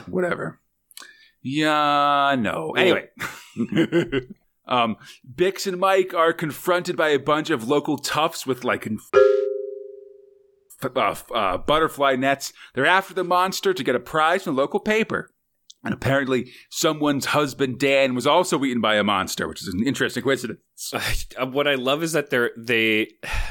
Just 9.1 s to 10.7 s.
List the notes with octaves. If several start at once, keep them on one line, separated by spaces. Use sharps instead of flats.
G4 G#4 C5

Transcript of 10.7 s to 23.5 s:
uh, uh, butterfly nets. They're after the monster to get a prize from the local paper. And apparently, someone's husband Dan was also eaten by a monster, which is an interesting coincidence. Uh, what I love is that they're they